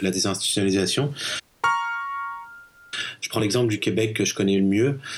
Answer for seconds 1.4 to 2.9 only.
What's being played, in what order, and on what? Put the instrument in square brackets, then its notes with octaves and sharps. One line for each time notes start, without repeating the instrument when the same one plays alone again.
[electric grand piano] A#5 C#6 F6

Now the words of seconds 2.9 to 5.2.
Je prends l'exemple du Québec que je connais le mieux.